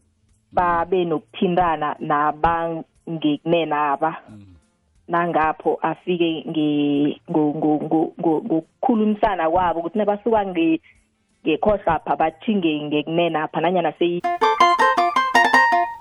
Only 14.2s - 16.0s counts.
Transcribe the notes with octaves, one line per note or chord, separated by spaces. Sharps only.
F4
A4 C5 D6
F4 C6
A4 C5 A#5
F4 D6
C5 C6
F4 A#5
A5
C5 A#5
F4